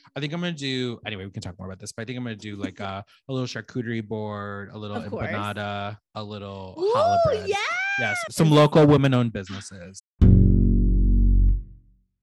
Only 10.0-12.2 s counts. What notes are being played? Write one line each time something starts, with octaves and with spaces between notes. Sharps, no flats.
F#1 A#2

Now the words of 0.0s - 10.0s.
I think I'm gonna do anyway. We can talk more about this, but I think I'm gonna do like a, a little charcuterie board, a little empanada, a little Ooh, yeah. Yes, some local women-owned businesses.